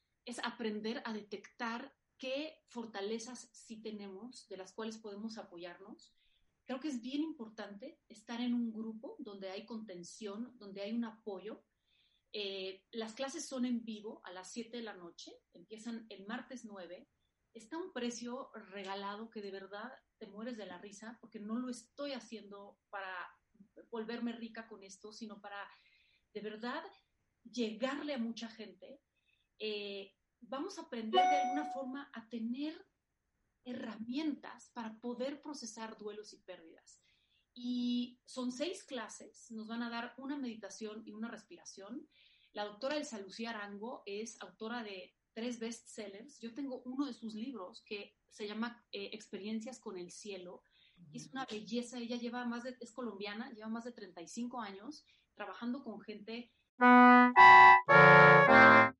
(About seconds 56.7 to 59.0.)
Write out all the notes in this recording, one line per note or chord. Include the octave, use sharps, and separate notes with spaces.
B3
F#4 G5 A5 B5
A#2 D3 F3 A4 A#4 C#5
D#2 A2 A3 A#3 C4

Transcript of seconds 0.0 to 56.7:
es aprender a detectar qué fortalezas sí tenemos, de las cuales podemos apoyarnos creo que es bien importante estar en un grupo donde hay contención, donde hay un apoyo. Eh, las clases son en vivo a las 7 de la noche, empiezan el martes 9. Está un precio regalado que de verdad te mueres de la risa porque no lo estoy haciendo para volverme rica con esto, sino para de verdad llegarle a mucha gente. Eh, vamos a aprender de alguna forma a tener herramientas para poder procesar duelos y pérdidas. Y son seis clases, nos van a dar una meditación y una respiración. La doctora Elsa Lucía Arango es autora de tres bestsellers. Yo tengo uno de sus libros que se llama eh, Experiencias con el cielo. Y es una belleza, ella lleva más de, es colombiana, lleva más de 35 años trabajando con gente